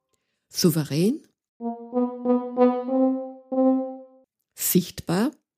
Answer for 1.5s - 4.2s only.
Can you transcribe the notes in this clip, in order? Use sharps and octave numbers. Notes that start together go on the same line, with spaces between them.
A#3
B3
B3
B3
C4
C4